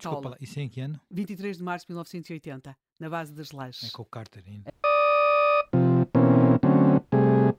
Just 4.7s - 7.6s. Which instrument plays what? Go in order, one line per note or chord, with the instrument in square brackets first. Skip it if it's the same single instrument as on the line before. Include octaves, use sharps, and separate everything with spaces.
[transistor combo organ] D5 D#6
C3 F3
B2 E3 A#3 C4 C#4
D3 F#3 A3 C4 C#4
C3 G3 A3 G#4